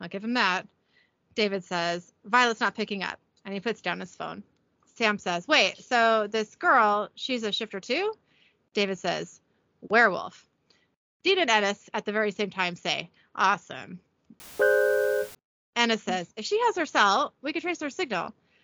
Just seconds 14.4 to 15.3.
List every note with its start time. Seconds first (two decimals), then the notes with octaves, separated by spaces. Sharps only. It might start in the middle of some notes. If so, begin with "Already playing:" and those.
14.59 G#4 C5 D5 F#6 G6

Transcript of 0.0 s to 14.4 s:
I'll give him that. David says, Violet's not picking up. And he puts down his phone. Sam says, Wait, so this girl, she's a shifter too? David says, Werewolf. Dean and Ennis at the very same time say, Awesome.